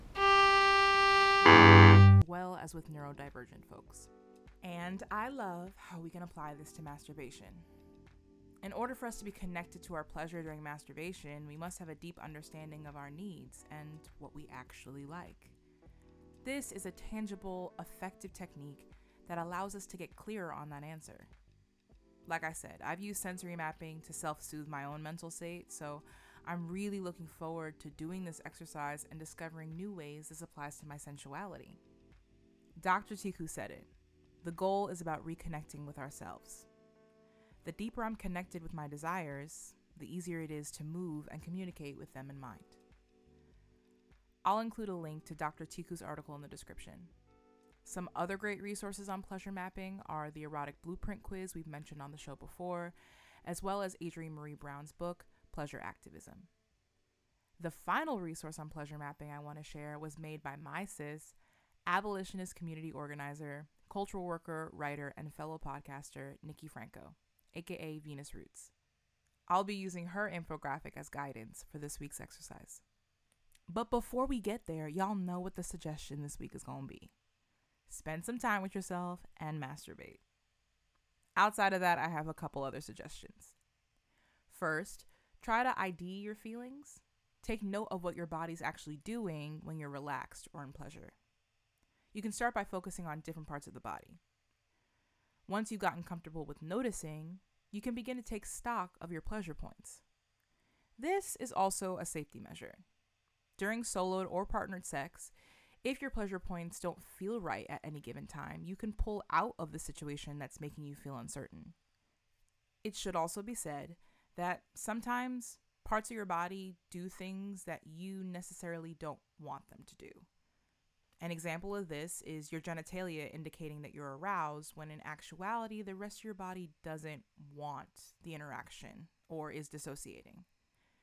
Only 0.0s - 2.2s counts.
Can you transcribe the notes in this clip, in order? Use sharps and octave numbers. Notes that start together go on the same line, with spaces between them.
G4
E2 G2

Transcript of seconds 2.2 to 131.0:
well as with neurodivergent folks. And I love how we can apply this to masturbation. In order for us to be connected to our pleasure during masturbation, we must have a deep understanding of our needs and what we actually like. This is a tangible, effective technique that allows us to get clearer on that answer. Like I said, I've used sensory mapping to self soothe my own mental state, so I'm really looking forward to doing this exercise and discovering new ways this applies to my sensuality. Dr. Tiku said it the goal is about reconnecting with ourselves. The deeper I'm connected with my desires, the easier it is to move and communicate with them in mind. I'll include a link to Dr. Tiku's article in the description. Some other great resources on pleasure mapping are the erotic blueprint quiz we've mentioned on the show before, as well as Adrienne Maree Brown's book, Pleasure Activism. The final resource on pleasure mapping I want to share was made by my sis, abolitionist community organizer, cultural worker, writer, and fellow podcaster Nikki Franco, aka Venus Roots. I'll be using her infographic as guidance for this week's exercise. But before we get there, y'all know what the suggestion this week is going to be spend some time with yourself and masturbate. Outside of that, I have a couple other suggestions. First, try to ID your feelings. Take note of what your body's actually doing when you're relaxed or in pleasure. You can start by focusing on different parts of the body. Once you've gotten comfortable with noticing, you can begin to take stock of your pleasure points. This is also a safety measure. During soloed or partnered sex, if your pleasure points don't feel right at any given time, you can pull out of the situation that's making you feel uncertain. It should also be said that sometimes parts of your body do things that you necessarily don't want them to do. An example of this is your genitalia indicating that you're aroused when in actuality the rest of your body doesn't want the interaction or is dissociating.